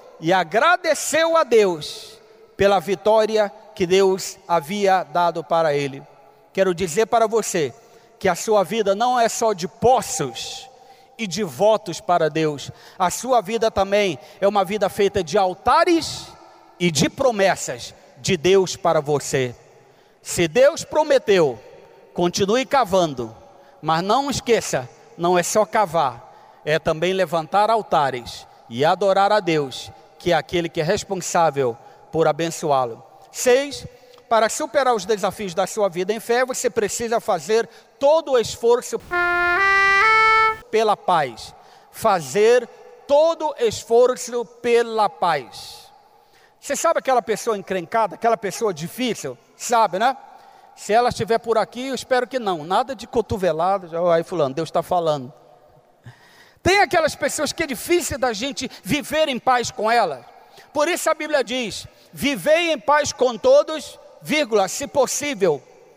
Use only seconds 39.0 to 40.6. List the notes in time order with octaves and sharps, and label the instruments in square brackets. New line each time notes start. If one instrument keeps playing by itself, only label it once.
[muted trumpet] F4
G4
A4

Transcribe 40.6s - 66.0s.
pela paz. Fazer todo esforço pela paz. Você sabe aquela pessoa encrencada, aquela pessoa difícil? Sabe, né? Se ela estiver por aqui, eu espero que não. Nada de cotovelado. Já, aí, fulano, Deus está falando. Tem aquelas pessoas que é difícil da gente viver em paz com elas. Por isso a Bíblia diz: vivei em paz com todos, vírgula, se possível.